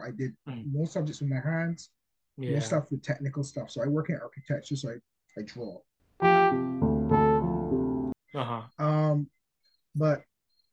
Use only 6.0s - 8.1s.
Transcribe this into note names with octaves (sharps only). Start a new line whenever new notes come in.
F3 G4
C3
D2
D2 A4
F3
C3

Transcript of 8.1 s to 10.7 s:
Uh-huh. Um, but